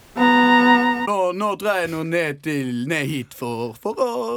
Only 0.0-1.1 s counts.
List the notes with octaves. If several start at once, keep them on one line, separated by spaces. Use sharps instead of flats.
B3 A#5